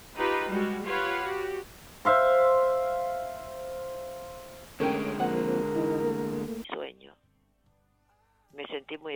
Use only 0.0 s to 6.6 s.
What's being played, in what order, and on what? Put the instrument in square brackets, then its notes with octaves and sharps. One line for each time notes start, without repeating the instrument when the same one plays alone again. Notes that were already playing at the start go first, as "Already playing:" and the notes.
[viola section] D#4 F4 G4 B4
G3 G#3 F#4
F4 G4 B4 C#5 F5 F#5
F#4 G4
[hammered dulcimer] C5 E5 F5 C6
[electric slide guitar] D3 G#3 [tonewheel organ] A3 C#5 D6 [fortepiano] C#4 A#4 G5
[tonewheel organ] F3 A#3 C4 [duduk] A#4 [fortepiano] F#5
[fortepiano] E3 [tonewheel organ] D#4
[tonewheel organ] A3 A#3